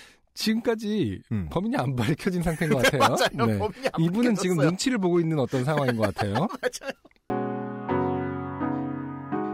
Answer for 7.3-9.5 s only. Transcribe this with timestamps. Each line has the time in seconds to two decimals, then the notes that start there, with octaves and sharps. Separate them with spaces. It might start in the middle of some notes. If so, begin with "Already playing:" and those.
Already playing: B2 G#3 C#4 F#4
7.89 F#2 C#3 F#3 B3 F#4
8.60 C#3 B3 D#4
9.32 G#3 D#4 F#4